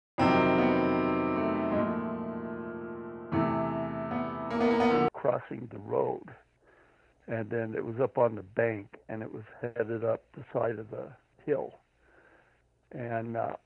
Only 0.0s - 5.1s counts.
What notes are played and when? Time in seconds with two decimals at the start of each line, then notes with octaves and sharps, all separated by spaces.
0.18 F2 C3 D#3 F#3 C4
0.58 B3
1.36 A3
1.72 G#3
1.76 A#2 F3 A3
3.32 E2 C3 E3 A3
4.11 B3
4.51 A#3
4.61 B3
4.71 A#3
4.80 B3
4.90 D3 F3 A#3